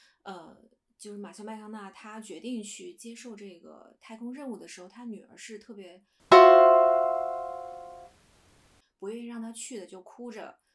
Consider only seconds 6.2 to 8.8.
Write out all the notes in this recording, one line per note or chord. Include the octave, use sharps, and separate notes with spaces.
F4 F#4 C5 E5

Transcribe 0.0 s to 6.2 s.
呃。就是马修麦康纳，他决定去接受这个太空任务的时候，他女儿是特别